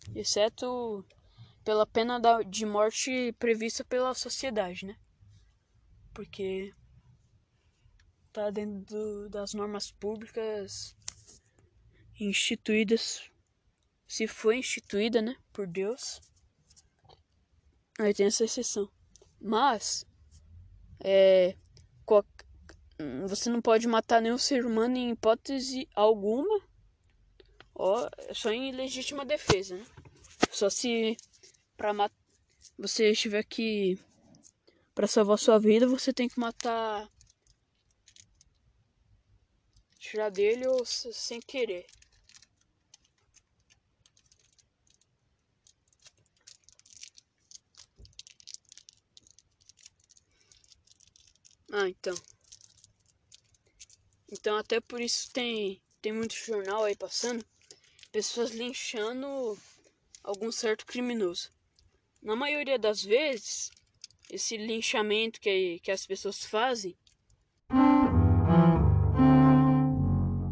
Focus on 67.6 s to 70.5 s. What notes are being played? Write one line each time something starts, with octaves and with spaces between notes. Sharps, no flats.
C4 D4
E2 G2
E3 F3
D2 G2
D3 C4
F#1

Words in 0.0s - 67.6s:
exceto pela pena da, de morte prevista pela sociedade, né? Porque tá dentro do, das normas públicas instituídas se foi instituída, né, por Deus, aí tem essa exceção. Mas é, você não pode matar nenhum ser humano em hipótese alguma, ó, só em legítima defesa, né? Só se para você estiver aqui para salvar sua vida, você tem que matar tirar dele ou sem querer. Ah, então. Então até por isso tem tem muito jornal aí passando, pessoas linchando algum certo criminoso. Na maioria das vezes, esse linchamento que, que as pessoas fazem,